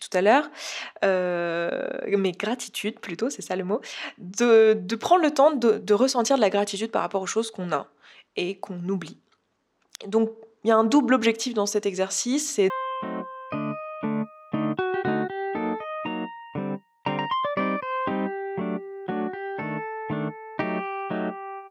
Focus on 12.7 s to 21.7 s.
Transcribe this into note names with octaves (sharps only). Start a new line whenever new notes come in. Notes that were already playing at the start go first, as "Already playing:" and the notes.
Already playing: C5
F#3 A3 C4 D#4
D3 A3 D4 D#5
D3 A3 D4
D3 A3 D#4
F#4
G4
D3 A3 D#4 F#4
G4
F#3 A#3 D#4 A4
D#5
F#3 A#3 D#4 A#5
D3 G3 C4
D3 G3 C4 A#5
A#5
C6
D5
G3 C4 D#4 D5
C5
G3 C4 D#4 G4
F#3 A3 D4
F#3 A3 D4 F#4
G4
D#3 A3 D4 A4
D#3 A3 D4
F#3 A3 D#4 G4
F#3 A3 D#4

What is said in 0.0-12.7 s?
tout à l'heure, euh, mais gratitude plutôt, c'est ça le mot, de, prendre le temps de, de, ressentir de la gratitude par rapport aux choses qu'on a et qu'on oublie. Donc il y a un double objectif dans cet exercice, c'est